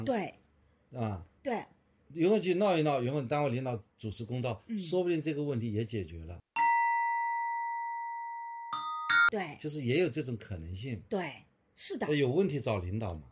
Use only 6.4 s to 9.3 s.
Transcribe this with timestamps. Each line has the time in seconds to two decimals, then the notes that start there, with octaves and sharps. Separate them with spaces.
6.56 A#5 B6
8.73 D#6
9.10 D#6 F6 F#6 G#6 A#6 C#7